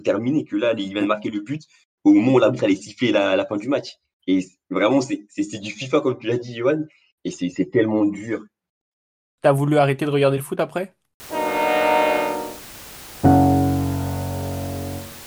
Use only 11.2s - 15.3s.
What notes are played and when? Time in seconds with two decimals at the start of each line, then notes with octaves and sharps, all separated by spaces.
11.31 B2 D3 F#3 A#3 D4 D#4
13.23 F#1 C#3 F#5